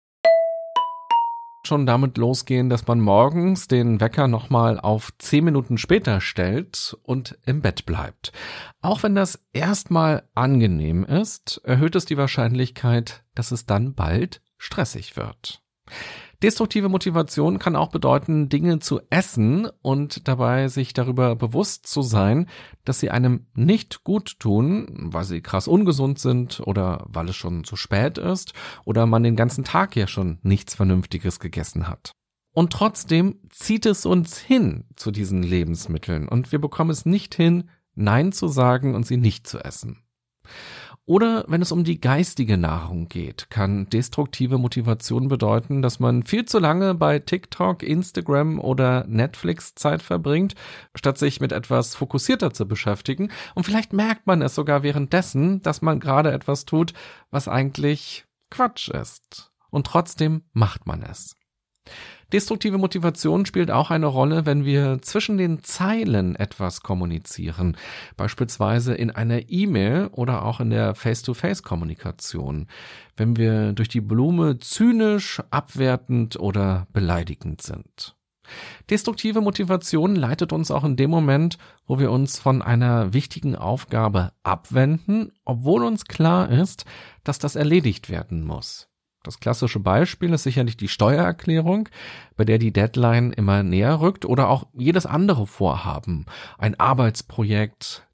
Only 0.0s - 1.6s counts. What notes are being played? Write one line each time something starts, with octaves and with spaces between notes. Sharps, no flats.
E5
B5
A#5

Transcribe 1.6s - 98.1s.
schon damit losgehen, dass man morgens den Wecker nochmal auf zehn Minuten später stellt und im Bett bleibt. Auch wenn das erstmal angenehm ist, erhöht es die Wahrscheinlichkeit, dass es dann bald stressig wird. Destruktive Motivation kann auch bedeuten, Dinge zu essen und dabei sich darüber bewusst zu sein, dass sie einem nicht gut tun, weil sie krass ungesund sind oder weil es schon zu spät ist oder man den ganzen Tag ja schon nichts Vernünftiges gegessen hat. Und trotzdem zieht es uns hin zu diesen Lebensmitteln und wir bekommen es nicht hin, Nein zu sagen und sie nicht zu essen. Oder wenn es um die geistige Nahrung geht, kann destruktive Motivation bedeuten, dass man viel zu lange bei TikTok, Instagram oder Netflix Zeit verbringt, statt sich mit etwas fokussierter zu beschäftigen. Und vielleicht merkt man es sogar währenddessen, dass man gerade etwas tut, was eigentlich Quatsch ist. Und trotzdem macht man es. Destruktive Motivation spielt auch eine Rolle, wenn wir zwischen den Zeilen etwas kommunizieren, beispielsweise in einer E-Mail oder auch in der Face-to-Face-Kommunikation, wenn wir durch die Blume zynisch, abwertend oder beleidigend sind. Destruktive Motivation leitet uns auch in dem Moment, wo wir uns von einer wichtigen Aufgabe abwenden, obwohl uns klar ist, dass das erledigt werden muss. Das klassische Beispiel ist sicherlich die Steuererklärung, bei der die Deadline immer näher rückt oder auch jedes andere Vorhaben, ein Arbeitsprojekt,